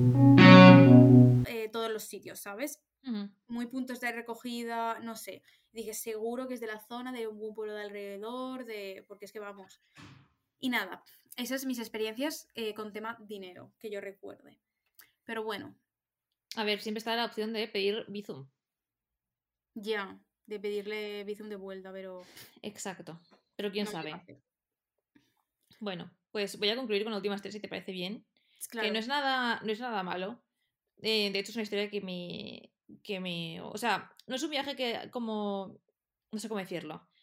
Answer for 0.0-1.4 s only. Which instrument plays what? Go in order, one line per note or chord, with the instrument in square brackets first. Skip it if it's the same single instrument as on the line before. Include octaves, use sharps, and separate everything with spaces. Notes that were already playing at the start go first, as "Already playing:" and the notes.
Already playing: [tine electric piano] B2
C#4
[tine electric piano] B2 [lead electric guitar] F#3
[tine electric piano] C#4
B2
B2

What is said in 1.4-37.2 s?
eh, todos los sitios, ¿sabes? Muy puntos de recogida, no sé. Dije, seguro que es de la zona, de un pueblo de alrededor, de. porque es que vamos. Y nada, esas son mis experiencias con tema dinero, que yo recuerde. Pero bueno. A ver, siempre está la opción de pedir Bizum. Ya de pedirle Bizum de vuelta, pero. Exacto. Pero quién sabe. Bueno, pues voy a concluir con las últimas tres, si te parece bien. Que no es nada, no es nada malo. Eh, de hecho, es una historia que me. que me. O sea, no es un viaje que como. no sé cómo decirlo.